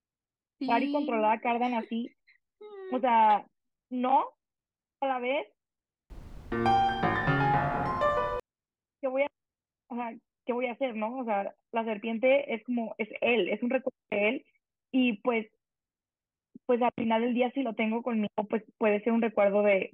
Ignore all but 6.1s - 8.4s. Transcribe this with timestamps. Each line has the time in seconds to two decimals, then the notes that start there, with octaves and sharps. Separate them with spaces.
6.52 A#2
6.66 G5
6.89 G6
7.03 A1
7.16 A6
7.27 C#3
7.40 G#5
7.54 G1
7.74 F1
7.86 C6
8.01 D5
8.17 B4